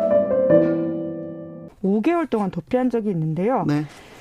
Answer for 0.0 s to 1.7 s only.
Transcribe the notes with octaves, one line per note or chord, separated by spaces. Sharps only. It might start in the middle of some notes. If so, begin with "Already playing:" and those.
Already playing: G3 D5 E5
D5
C5
E3 B3 D5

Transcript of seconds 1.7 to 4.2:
5개월 동안 도피한 적이 있는데요. 네.